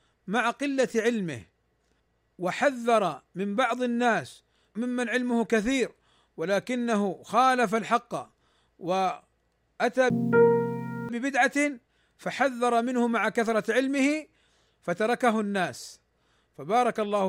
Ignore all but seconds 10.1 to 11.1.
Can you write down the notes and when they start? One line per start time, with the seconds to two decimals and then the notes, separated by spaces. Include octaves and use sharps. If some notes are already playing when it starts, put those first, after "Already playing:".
Already playing: C3 F3 A#3
10.33 A#4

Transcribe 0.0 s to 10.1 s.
مع قلة علمه وحذر من بعض الناس ممن علمه كثير ولكنه خالف الحق وأتى